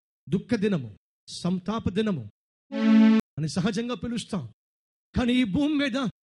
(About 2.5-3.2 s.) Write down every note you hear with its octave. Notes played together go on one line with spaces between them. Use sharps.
A3 C#4